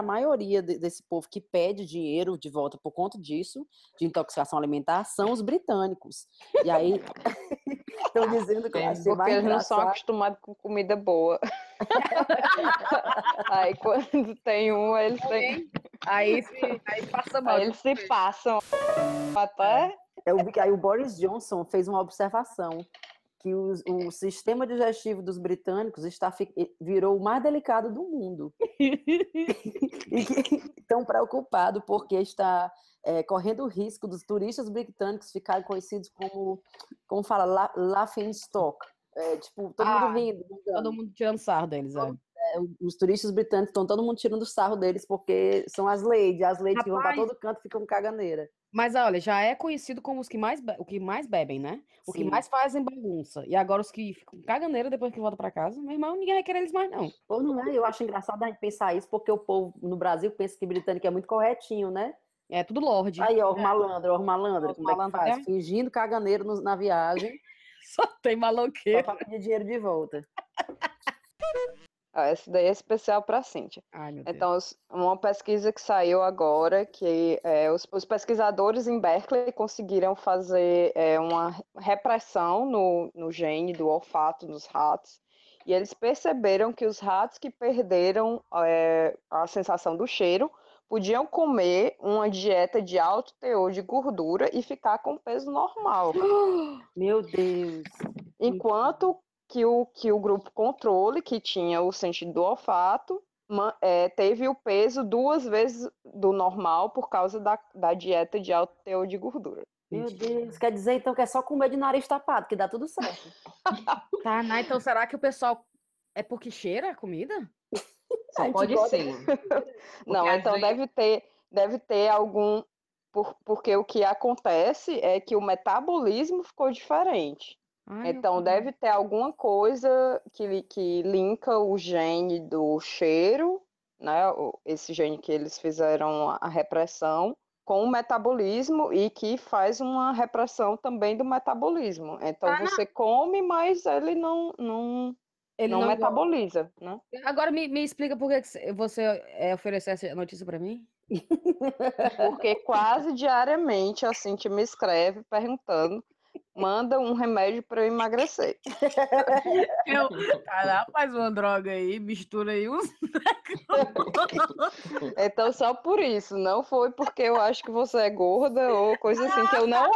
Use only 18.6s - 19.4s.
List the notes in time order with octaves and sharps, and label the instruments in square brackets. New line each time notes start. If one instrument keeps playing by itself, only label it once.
[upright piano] C#5
D5
D#5
D3 E5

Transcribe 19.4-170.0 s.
até. Eu vi que aí o Boris Johnson fez uma observação que o, o sistema digestivo dos britânicos está, virou o mais delicado do mundo. e que estão preocupados porque está é, correndo o risco dos turistas britânicos ficarem conhecidos como, como fala, la, laughing stock. É, tipo, todo Ah, mundo rindo. Todo mundo tirando sarro deles, é. Os turistas britânicos estão todo mundo tirando sarro deles porque são as ladies, as ladies que vão para Rapaz. todo canto ficam caganeira. Mas olha, já é conhecido como os que mais, o que mais bebem, né? O que Sim. mais fazem bagunça. E agora os que ficam caganeira depois que voltam pra casa, meu irmão, ninguém vai querer eles mais, não. Pô, não é? Eu acho engraçado a gente pensar isso, porque o povo no Brasil pensa que britânico é muito corretinho, né? É tudo lorde. Aí, ó, o malandro, ó, o malandro, como é que malandro faz? é? Fingindo caganeiro no- na viagem, Só tem só maloqueiro. pra pedir dinheiro de volta. Ah, esse daí é especial para Cíntia. Ai. Então, os- uma pesquisa que saiu agora, que é, os, os pesquisadores em Berkeley conseguiram fazer é, uma repressão no, no gene do olfato nos ratos, e eles perceberam que os ratos que perderam é, a sensação do cheiro podiam comer uma dieta de alto teor de gordura e ficar com peso normal. Meu Deus. Enquanto que o, que o grupo controle, que tinha o sentido do olfato, é, teve o peso duas vezes do normal por causa da, da dieta de alto teor de gordura. Meu Deus. Quer dizer, então, que é só comer de nariz tapado, que dá tudo certo. Tá, né? Então será que o pessoal. É porque cheira a comida? Só pode que ser. Não, às então vezes- deve ter, deve ter algum. por- porque o que acontece é que o metabolismo ficou diferente. Ai, Então, deve ter alguma coisa que, que linka o gene do cheiro, né? Esse gene que eles fizeram a repressão, com o metabolismo e que faz uma repressão também do metabolismo. Então, Ah, não. você come, mas ele não, não, Ele não, não metaboliza, né? Agora me, me explica por que você é, ofereceu essa notícia pra mim? Porque quase diariamente a Cintia me escreve perguntando, manda um remédio para eu emagrecer. Eu, cara, faz uma droga aí, mistura aí uns. Então, só por isso, não foi porque eu acho que você é gorda ou coisa assim, que eu não